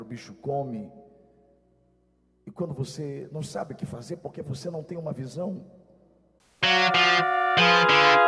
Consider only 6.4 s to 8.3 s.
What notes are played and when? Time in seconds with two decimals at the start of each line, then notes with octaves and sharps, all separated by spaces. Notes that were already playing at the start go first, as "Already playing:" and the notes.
6.63 F#3 F#4 D5 F5
6.94 F3
7.58 F3 F4 G#4 B4 F5
7.90 D3